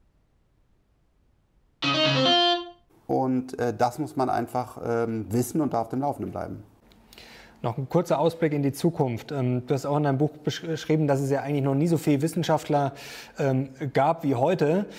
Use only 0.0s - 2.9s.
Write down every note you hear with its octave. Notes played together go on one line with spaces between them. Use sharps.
C#3
D#4
C#3
C4
F4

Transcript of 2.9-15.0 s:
und das muss man einfach ähm, wissen und da auf dem Laufenden bleiben. Noch ein kurzer Ausblick in die Zukunft. Ähm, du hast auch in deinem Buch beschrieben, dass es ja eigentlich noch nie so viele Wissenschaftler ähm, gab wie heute.